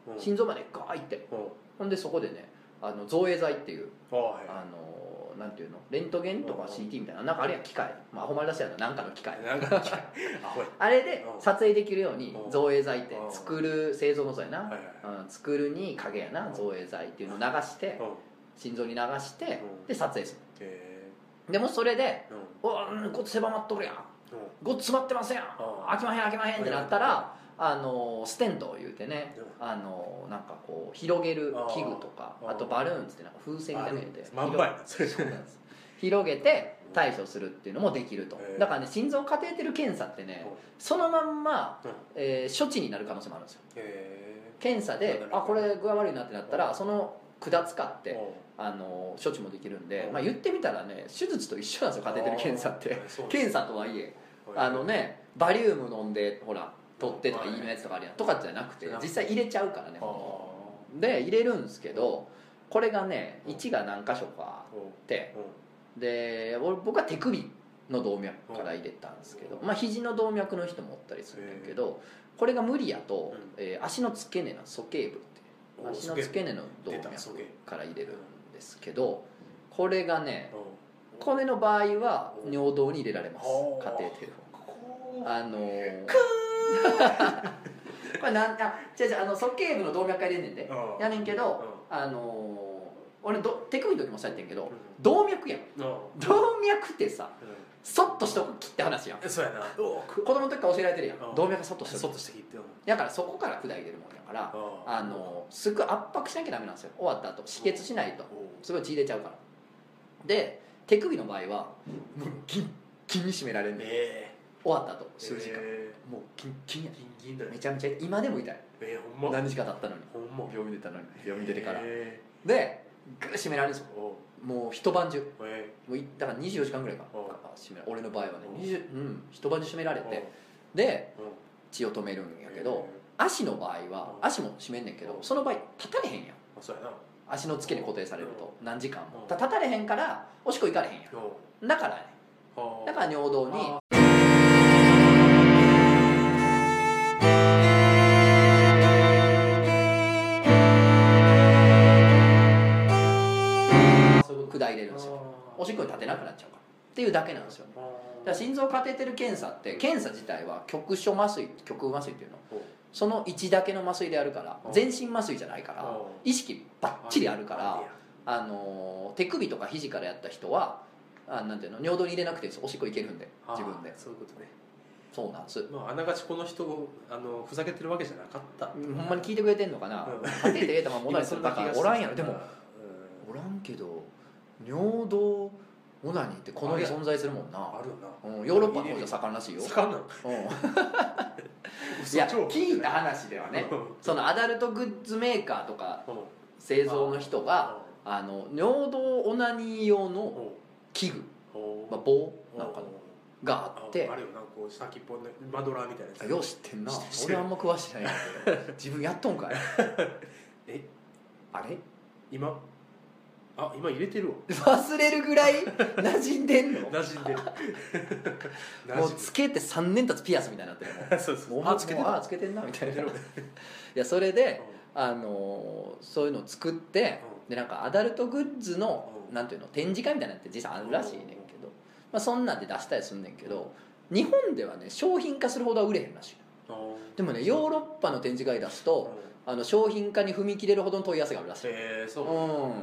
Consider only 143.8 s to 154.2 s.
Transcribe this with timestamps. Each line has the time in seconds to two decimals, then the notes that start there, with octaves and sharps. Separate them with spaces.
143.93 E2 D3 F3 A#4
145.56 A4
146.37 A4
147.19 A2 E3 G4
147.60 F4
148.82 F4
149.63 E4
150.44 A2 E3 D4
151.26 C#4
152.07 D4
152.89 G4
153.70 D2 C#3 F3